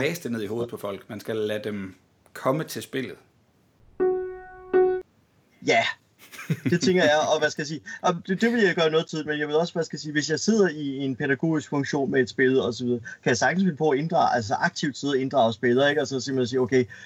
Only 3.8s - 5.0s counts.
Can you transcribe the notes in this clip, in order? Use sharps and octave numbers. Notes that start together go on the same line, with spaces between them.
F#4
F#4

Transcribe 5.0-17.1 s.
Ja, det tænker jeg, og hvad skal jeg sige, og det, det vil jeg gøre noget tid, men jeg vil også, hvad skal jeg sige, hvis jeg sidder i en pædagogisk funktion med et spil og så videre, kan jeg sagtens finde på at inddrage, altså aktivt sidde og inddrage spillere, ikke? og så simpelthen sige, okay,